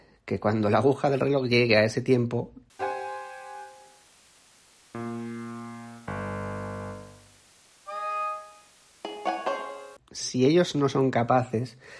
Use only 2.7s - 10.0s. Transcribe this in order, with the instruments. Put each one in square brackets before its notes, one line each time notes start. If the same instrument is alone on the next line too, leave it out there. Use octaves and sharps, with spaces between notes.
[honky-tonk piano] G4 C5 F#5 G#5
[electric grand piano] A#2
G1
[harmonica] D#5 G#5 D#6
[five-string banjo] G#4
C#5 F#5 G#5
C#4 G#4 C5